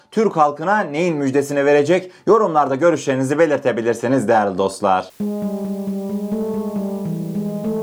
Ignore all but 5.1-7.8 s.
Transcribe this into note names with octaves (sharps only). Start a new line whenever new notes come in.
G#3
G3
G3
G3
G#3
A3
G#3
G3
E3
G#3
A3